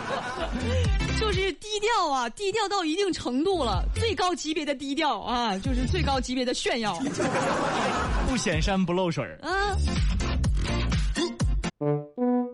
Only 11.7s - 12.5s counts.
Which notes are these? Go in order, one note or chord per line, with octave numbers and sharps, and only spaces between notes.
D3
B3